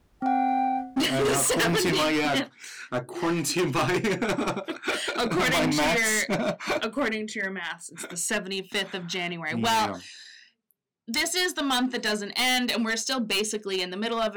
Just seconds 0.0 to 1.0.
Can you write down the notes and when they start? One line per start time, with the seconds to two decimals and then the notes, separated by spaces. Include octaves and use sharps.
0.22 C4 F#5 G5